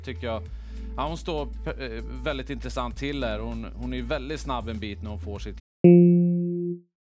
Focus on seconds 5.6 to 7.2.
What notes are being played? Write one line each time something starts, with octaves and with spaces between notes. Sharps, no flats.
F3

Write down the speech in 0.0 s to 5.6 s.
tycker jag... Ja, hon står eh, väldigt intressant till här. Hon, hon är väldigt snabb en bit när hon får sitt